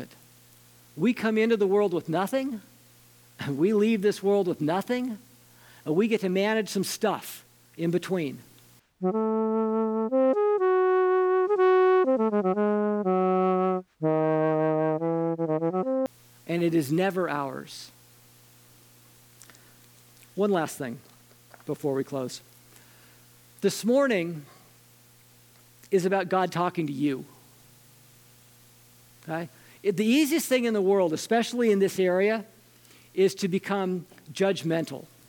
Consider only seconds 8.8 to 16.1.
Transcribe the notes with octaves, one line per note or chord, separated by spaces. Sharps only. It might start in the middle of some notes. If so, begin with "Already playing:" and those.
F#3
A3
C4
G#4
F#4
G#4
F#4
C4
A3
G#3
F#3
G#3
F#3
D#3
E3
E3
D#3
E3
F#3
C4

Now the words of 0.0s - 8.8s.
it. We come into the world with nothing, and we leave this world with nothing, we get to manage some stuff in between,